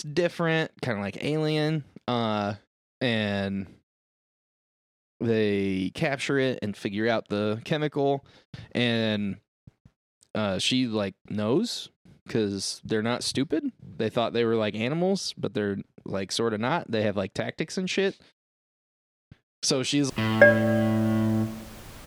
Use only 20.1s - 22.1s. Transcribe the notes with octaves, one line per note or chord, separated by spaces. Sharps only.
A2
D5